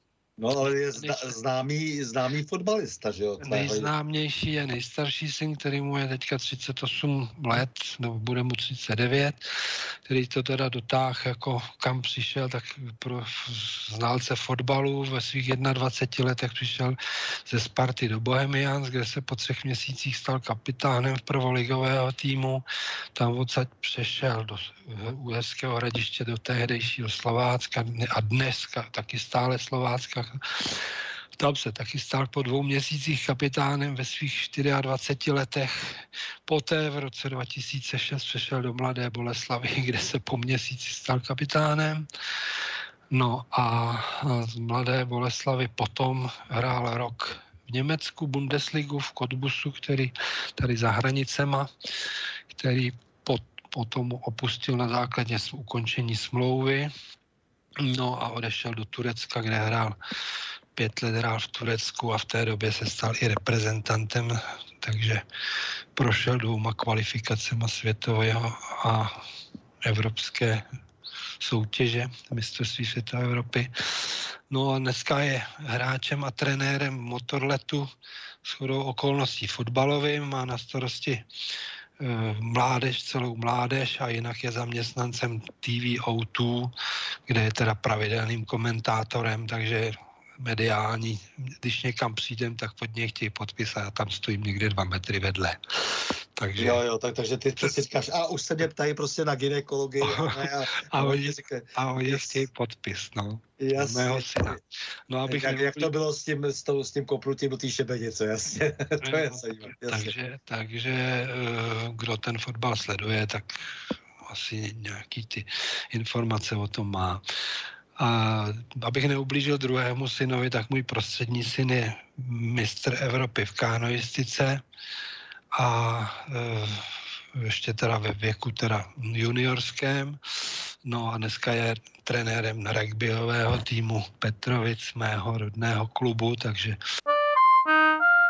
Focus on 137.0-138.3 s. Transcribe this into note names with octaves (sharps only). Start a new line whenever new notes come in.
D5
C6
D#4
F5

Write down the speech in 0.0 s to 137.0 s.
No ale je zna, známý, známý fotbalista, že jo? Nejznámější je nejstarší syn, který mu je teďka 38 let, nebo bude mu 39, který to teda dotáhl, jako kam přišel, tak pro znalce fotbalu ve svých 21 letech přišel ze Sparty do Bohemians, kde se po třech měsících stal kapitánem prvoligového týmu. Tam odsaď přešel do Uherského hradiště, do tehdejšího Slovácka a dneska taky stále Slovácka tam se taky stal po dvou měsících kapitánem ve svých 24 letech. Poté v roce 2006 přešel do Mladé Boleslavy, kde se po měsíci stal kapitánem. No a z Mladé Boleslavy potom hrál rok v Německu Bundesligu v Kotbusu, který tady za hranicema, který pot, potom opustil na základě ukončení smlouvy No a odešel do Turecka, kde hrál pět let hrál v Turecku a v té době se stal i reprezentantem, takže prošel dvouma kvalifikacemi světového a evropské soutěže mistrovství světa Evropy. No a dneska je hráčem a trenérem motorletu s chodou okolností fotbalovým, má na starosti mládež, celou mládež a jinak je zaměstnancem TVO2, kde je teda pravidelným komentátorem, takže mediální, když někam přijdem, tak pod něj chtějí podpis a já tam stojím někde dva metry vedle. Takže... Jo, jo, tak, takže ty přesně říkáš, a už se mě ptají prostě na ginekologii. a, a, a, oni, a oni chtějí podpis, no. Jasně. Mého syna. No, abych jak, jak to bylo s tím, s, tou, s tím kopnutím do té šebenice, jasně. to je zajímavé. Takže, takže uh, kdo ten fotbal sleduje, tak asi nějaký ty informace o tom má. A abych neublížil druhému synovi, tak můj prostřední syn je mistr Evropy v kánoistice a e, ještě teda ve věku teda juniorském. No a dneska je trenérem rugbyového týmu Petrovic, mého rodného klubu, takže